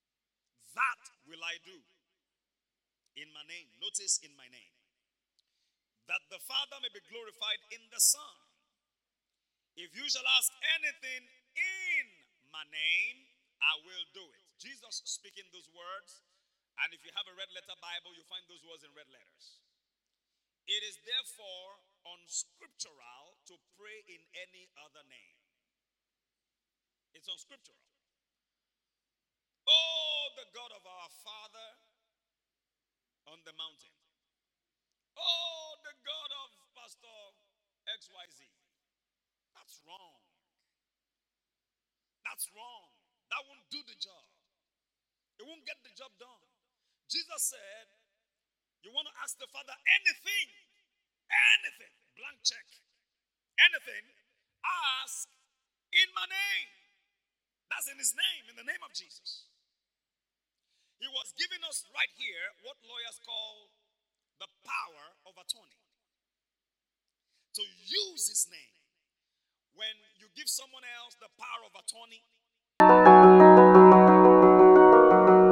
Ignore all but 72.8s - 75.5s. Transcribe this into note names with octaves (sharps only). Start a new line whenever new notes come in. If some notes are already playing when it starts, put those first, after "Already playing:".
Already playing: F#3 D#4 A5
B3
F#3 G#5
F#3
D#4
B3
F#3
F#3
D#4
B3
F#3
F#3
D#4 F#5
A#3
F#3
F#3